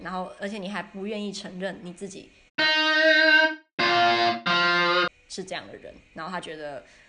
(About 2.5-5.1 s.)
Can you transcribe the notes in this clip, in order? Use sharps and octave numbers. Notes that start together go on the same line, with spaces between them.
D#4
A#2 F4
F3